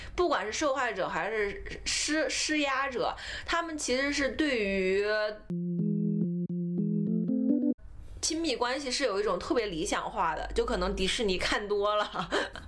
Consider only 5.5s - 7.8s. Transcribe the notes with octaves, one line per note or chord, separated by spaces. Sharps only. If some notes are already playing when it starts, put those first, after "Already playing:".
Already playing: F3
E3 G#3
F3
F3
E3 G#3
F3 A3
A3 C4
B3 D4
D4